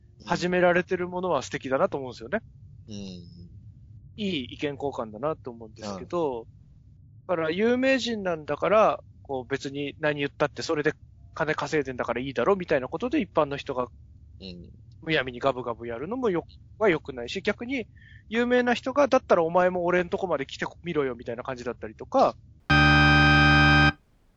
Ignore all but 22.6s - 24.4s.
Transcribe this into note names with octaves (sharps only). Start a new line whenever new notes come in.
D2 G5 D#6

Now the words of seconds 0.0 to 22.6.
始められてるものは素敵だなと思うんですよね。うん。いい意見交換だなと思うんですけど、だから有名人なんだから、こう別に何言ったってそれで金稼いでんだからいいだろみたいなことで一般の人がうん。むやみにガブガブやるのもよ、は良くないし、逆に有名な人がだったらお前も俺んとこまで来てみろよみたいな感じだったりとか、